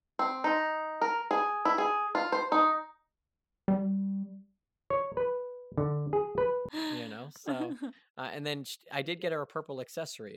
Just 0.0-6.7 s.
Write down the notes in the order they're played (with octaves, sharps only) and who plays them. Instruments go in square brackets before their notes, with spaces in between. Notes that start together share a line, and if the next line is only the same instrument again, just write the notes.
[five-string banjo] C4
D#4
A#4
G#4
E4
G#4
F4
C5
D#4
[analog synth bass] G3
[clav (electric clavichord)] C#5
B4
D3
G#4
B4